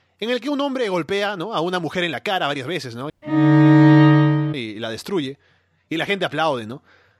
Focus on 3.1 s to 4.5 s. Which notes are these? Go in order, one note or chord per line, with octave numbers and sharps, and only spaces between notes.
D3 D#4